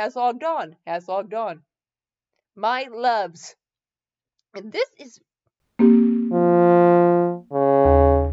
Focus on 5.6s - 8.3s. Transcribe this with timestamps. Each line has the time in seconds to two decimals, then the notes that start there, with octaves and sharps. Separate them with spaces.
5.79 A#3 C4 G4
6.33 F3
7.53 C#3
7.85 D#2